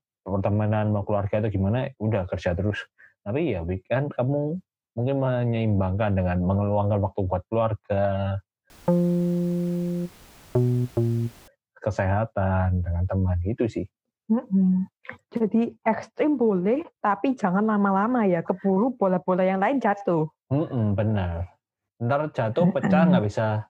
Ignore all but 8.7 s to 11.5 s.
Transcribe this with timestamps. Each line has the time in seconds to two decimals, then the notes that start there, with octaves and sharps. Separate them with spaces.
8.88 F3
10.55 B2
10.97 A#2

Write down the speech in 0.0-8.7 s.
pertemanan, mau keluarga atau gimana, udah kerja terus. Tapi ya weekend kamu mungkin menyeimbangkan dengan mengeluangkan waktu buat keluarga,